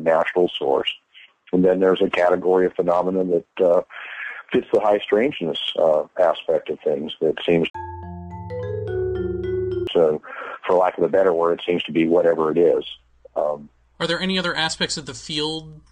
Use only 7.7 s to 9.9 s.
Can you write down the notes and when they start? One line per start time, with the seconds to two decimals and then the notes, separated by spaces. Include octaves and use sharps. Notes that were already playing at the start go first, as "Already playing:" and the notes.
7.74 F2 A5
8.03 F3
8.31 G#2 A5
8.50 B4
8.59 G#2 G#4
8.68 A4
8.88 D2 F#4
9.15 F#3 F4
9.44 G#2 F#4
9.72 F4